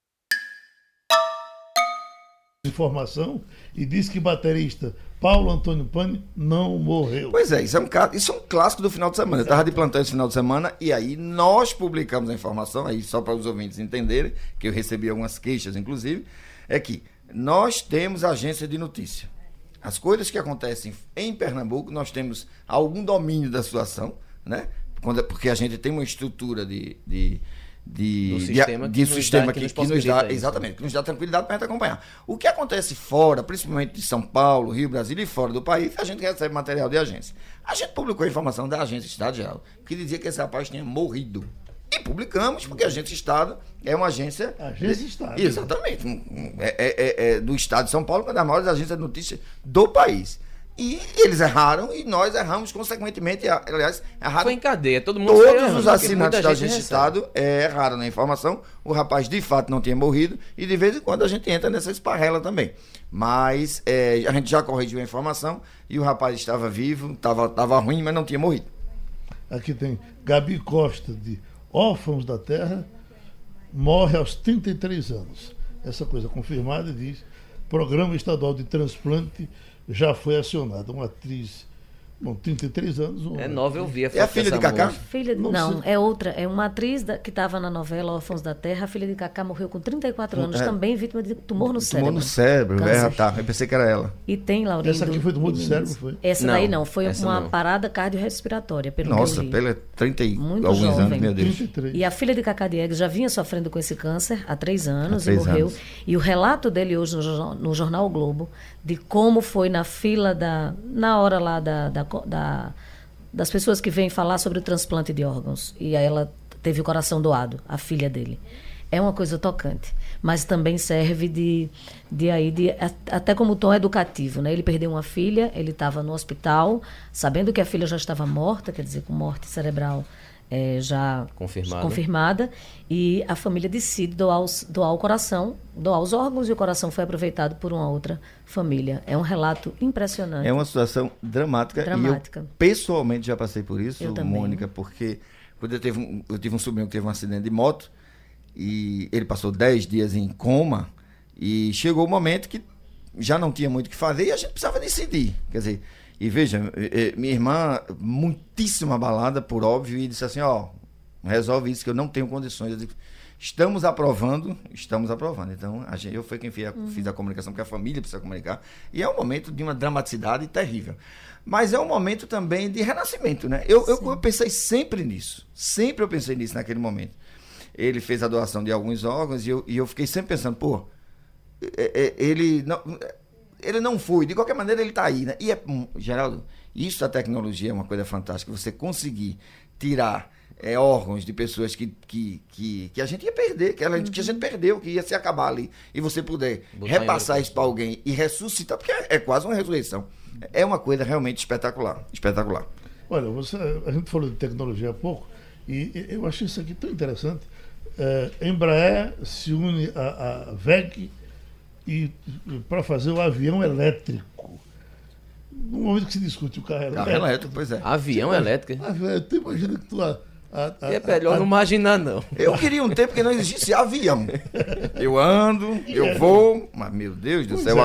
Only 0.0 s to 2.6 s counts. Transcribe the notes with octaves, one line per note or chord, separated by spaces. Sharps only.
G#6 A6
E5 A#5 D6 E6 A6
F5 D#6 C#7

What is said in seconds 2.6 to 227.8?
informação e diz que baterista Paulo Antônio Pani não morreu. Pois é, isso é um, isso é um clássico do final de semana. Eu estava de plantão esse final de semana e aí nós publicamos a informação, aí só para os ouvintes entenderem, que eu recebi algumas queixas, inclusive, é que nós temos agência de notícia. As coisas que acontecem em Pernambuco, nós temos algum domínio da situação, né? Quando- porque a gente tem uma estrutura de. de de, Do de- sistema de que nos sistema dá- que, que nos que dá isso. exatamente que nos dá tranquilidade para a gente acompanhar o que acontece fora principalmente de São Paulo Rio Brasil e fora do país a gente recebe material de agência a gente publicou a informação da agência estadual que dizia que esse rapaz tinha morrido e publicamos porque a agência Estado é uma agência Agência Estado. exatamente é, é- é- é do Estado de São Paulo uma das maiores agências de notícias do país e eles erraram e nós erramos consequentemente aliás erraram Foi em cadeia, todo mundo Todos errando, os assinantes da gente. Estado é, erraram na informação. O rapaz de fato não tinha morrido e de vez em quando a gente entra nessa esparrela também. Mas é, a gente já corrigiu a informação e o rapaz estava vivo, estava tava ruim, mas não tinha morrido. Aqui tem Gabi Costa, de Órfãos da Terra, morre aos 33 anos. Essa coisa confirmada diz: Programa Estadual de Transplante já foi acionado. Uma atriz, bom, 33 anos. um- É nova, eu vi a É a filha de Cacá? Filha de- Não não, é outra. É uma atriz da- que estava na novela Órfãos da Terra. A filha de Cacá morreu com 34 anos, É. também vítima de tumor no Tomou cérebro. no cérebro, Câncer. é, tá. Eu pensei que era ela. E tem, Laurindo... Essa aqui foi tumor meninas. cérebro, foi? Essa Não, daí não, foi uma não. parada cardiorrespiratória, pelo Nossa, pela 30 e Muito alguns jovem. anos, meu Deus. 33. E a filha de Cacá Diegues já vinha sofrendo com esse câncer há três anos Há três e morreu. anos. E o relato dele hoje no, jornal- no jornal o Globo, de como foi na fila da. na hora lá da, da, da- das pessoas que vêm falar sobre o transplante de órgãos. E aí ela teve o coração doado, a filha dele. É uma coisa tocante, mas também serve de, de aí de até como tom educativo, né? Ele perdeu uma filha, ele estava no hospital, sabendo que a filha já estava morta, quer dizer, com morte cerebral eh, já Confirmada. confirmada, e a família decide doar, os- doar o coração, doar os órgãos e o coração foi aproveitado por uma outra família. É um relato impressionante. É uma situação dramática. Dramática. E eu pessoalmente já passei por isso, Eu também. Mônica, porque quando eu, teve um, eu tive um sobrinho que teve um acidente de moto e ele passou 10 dias em coma e chegou o momento que já não tinha muito o que fazer e a gente precisava decidir. Quer dizer, e veja, eh, eh, minha irmã, muitíssimo abalada, por óbvio, e disse assim, ó, resolve isso que eu não tenho condições. Eu digo, estamos aprovando, estamos aprovando. Então, a gente, eu fui quem fiz a, fiz a comunicação, porque a família precisa comunicar. E é um momento de uma dramaticidade terrível. Mas é um momento também de renascimento, né? Eu, eu, eu pensei sempre nisso. Sempre eu pensei nisso naquele momento. Ele fez a doação de alguns órgãos e eu, e eu fiquei sempre pensando, pô, é- ele não, ele não foi, de qualquer maneira ele está aí, né? E é, hum, Geraldo, isso da tecnologia é uma coisa fantástica, você conseguir tirar é, órgãos de pessoas que, que, que, que a gente ia perder, que, ela, que a gente perdeu, que ia se acabar ali. E você puder Botar repassar isso para alguém e ressuscitar, porque é, é quase uma ressurreição. É uma coisa realmente espetacular. Espetacular. Olha, você, a gente falou de tecnologia há pouco e eu achei isso aqui tão interessante. É, Embraer se une à, à VEG e, para fazer o avião elétrico. No momento que se discute o carro elétrico. Carro elétrico, pois é. Avião elétrico. Avião, tu imagina que tu. A, a, a, É melhor não imaginar, não. Eu queria um tempo que não existisse avião. Eu ando, eu vou, mas meu Deus do Pois céu, eu é.